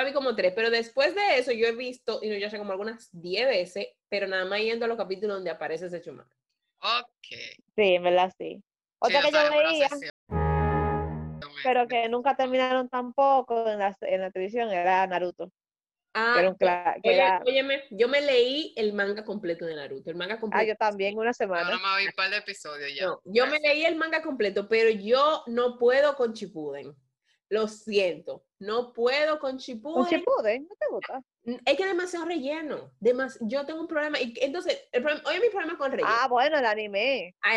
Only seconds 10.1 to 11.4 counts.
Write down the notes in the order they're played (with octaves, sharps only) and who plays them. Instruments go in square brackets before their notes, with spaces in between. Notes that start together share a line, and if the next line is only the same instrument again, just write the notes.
[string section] D#2 [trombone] G#4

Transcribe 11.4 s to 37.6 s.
pero que nunca terminaron tampoco en la, en la televisión, era Naruto. Ah, que era un cla- que oye, era- óyeme, yo me leí el manga completo de Naruto, el manga Ah, completo. yo también, una semana. no me vi un par de episodios ya. No, yo me leí el manga completo, pero yo no puedo con Shippuden. Lo siento, no puedo con Un Shippuden. Shippuden, ¿no te gusta? Es que demasiado relleno. Demas yo tengo un problema. Y entonces, el problema, oye, mi problema con relleno. Ah, bueno, el anime. Ah,